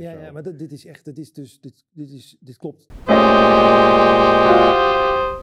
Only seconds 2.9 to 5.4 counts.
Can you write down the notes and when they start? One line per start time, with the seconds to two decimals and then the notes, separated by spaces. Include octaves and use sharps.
3.09 A#2 G#3 A3 C#4 G4 C5 D#5 D#6
4.45 F4 F#4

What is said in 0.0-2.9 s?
Ja, ja maar dit, dit is echt, dit is dus, dit, dit, is, dit, klopt,